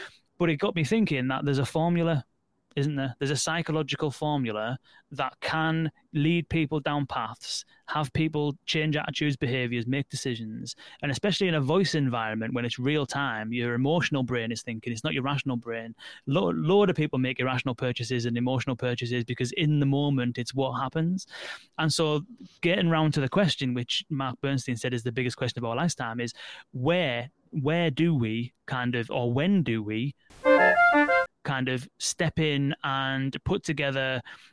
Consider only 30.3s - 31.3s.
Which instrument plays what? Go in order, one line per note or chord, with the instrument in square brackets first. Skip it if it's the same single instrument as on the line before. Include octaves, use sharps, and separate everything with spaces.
[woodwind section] D4 C5
D2 F#3 D#5 F5 G#5 A5
F5
D4
C5 F5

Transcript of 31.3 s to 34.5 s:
kind of step in and put together